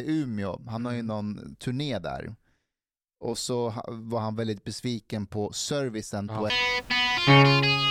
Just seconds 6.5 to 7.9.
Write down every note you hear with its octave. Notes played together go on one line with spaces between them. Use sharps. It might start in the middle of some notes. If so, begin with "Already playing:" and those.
Already playing: B3
B3
F4
C#3 D#4
F4
G#4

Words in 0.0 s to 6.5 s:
Umeå? Han har ju någon turné där. Och så var han väldigt besviken på servicen på Ah.